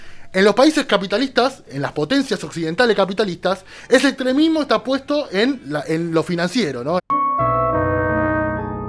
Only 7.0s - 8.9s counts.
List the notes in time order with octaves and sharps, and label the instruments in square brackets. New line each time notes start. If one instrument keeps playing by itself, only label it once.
[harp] C4 D4 [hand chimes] C#6
[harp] B1 G#6 [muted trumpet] E5
[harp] F#1 B4 [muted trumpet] D#4
[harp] A3
G#4 A5 D#6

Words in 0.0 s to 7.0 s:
En los países capitalistas, en las potencias occidentales capitalistas, ese extremismo está puesto en, en lo financiero, ¿no?